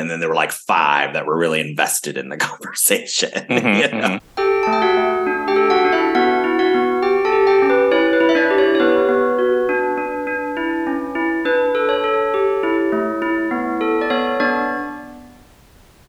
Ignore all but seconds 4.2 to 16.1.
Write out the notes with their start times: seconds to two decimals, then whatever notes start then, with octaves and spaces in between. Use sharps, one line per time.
4.37 G4 A4 G5
4.63 A3 A5
4.73 G5
4.82 F#4 F#5
4.97 A3
5.27 D4
5.48 G4 G5
5.56 A4
5.70 F#4 F#5
5.85 D4
5.92 E4 E5
6.15 B3 F#4 F#5
6.44 E4
6.59 F#4 F#5
6.74 B3
7.03 G4 G5
7.25 A4 A5
7.32 G4
7.47 G4 G5
7.62 C#4
7.70 B4
7.91 E4 C#5
8.13 B4
8.20 E4
8.29 E5
8.35 D4 D5
8.51 G4
8.58 C#5
8.75 C#5
8.80 B3 B4
9.09 B3
9.39 F#4
9.69 D4
9.98 D4
10.27 D4
10.57 E4
10.87 C#4
11.15 E4
11.45 D4 B4
11.75 A4
11.89 C#5
12.04 A4
12.34 G4
12.63 E4
12.92 A3
13.22 E4
13.51 B3
13.81 A4
14.01 D5
14.10 B3 C#5
14.40 B3 D4 D5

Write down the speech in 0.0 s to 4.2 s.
And then there were like five that were really invested in the conversation. Mhm, you know?